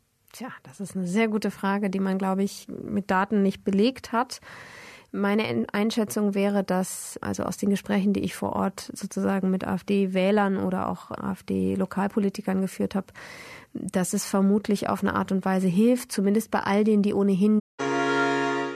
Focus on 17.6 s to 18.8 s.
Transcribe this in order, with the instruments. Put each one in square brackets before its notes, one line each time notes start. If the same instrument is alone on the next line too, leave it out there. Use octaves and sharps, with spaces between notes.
[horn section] C#3 F4 A#4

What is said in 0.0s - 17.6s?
Tja, das ist eine sehr gute Frage, die man, glaube ich, mit Daten nicht belegt hat. Meine Einschätzung wäre, dass also aus den Gesprächen, die ich vor Ort sozusagen mit AfD-Wählern oder auch AfD-Lokalpolitikern geführt habe, dass es vermutlich auf eine Art und Weise hilft, zumindest bei all denen, die ohnehin